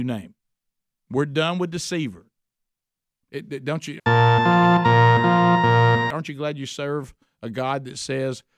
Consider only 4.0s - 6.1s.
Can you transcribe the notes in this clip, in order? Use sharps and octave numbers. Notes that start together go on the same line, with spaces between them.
A#2 A5
F3
A#2 A#5
F3
A#2